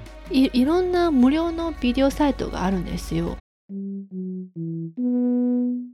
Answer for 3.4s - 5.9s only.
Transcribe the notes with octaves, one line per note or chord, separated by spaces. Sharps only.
G3
F#3
E3
B3